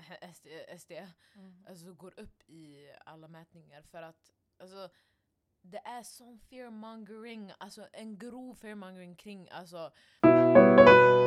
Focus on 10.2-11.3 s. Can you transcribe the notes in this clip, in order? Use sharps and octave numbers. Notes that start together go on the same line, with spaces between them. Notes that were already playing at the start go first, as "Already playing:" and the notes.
B2 E4
G3 B3 C#5
C#5
B2 B4